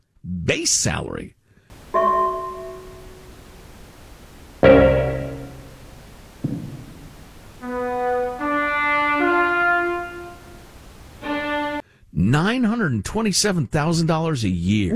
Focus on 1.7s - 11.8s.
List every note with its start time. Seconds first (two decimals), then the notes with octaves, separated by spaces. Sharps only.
1.94 F#4 E5 C#6
4.63 C2 C#4 A#4 E5
7.63 B3
8.40 D4
9.20 F4
11.24 D4